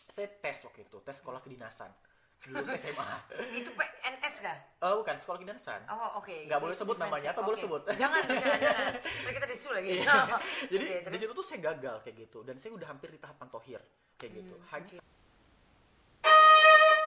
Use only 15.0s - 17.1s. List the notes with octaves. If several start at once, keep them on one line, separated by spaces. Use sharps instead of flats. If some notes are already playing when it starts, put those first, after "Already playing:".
D#5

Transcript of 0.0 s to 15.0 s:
saya tes waktu itu tes sekolah kedinasan. Dulu saya SMA Itu PNS kah? oh bukan sekolah kedinasan Oh oke. Nggak Itu boleh sebut namanya, atau boleh sebut? Jangan, jangan, jangan. Nanti kita disu lagi. Jadi Oke, di situ tuh saya gagal kayak gitu dan saya udah hampir di tahapan tohir kayak gitu. Hmm, Hanya oke.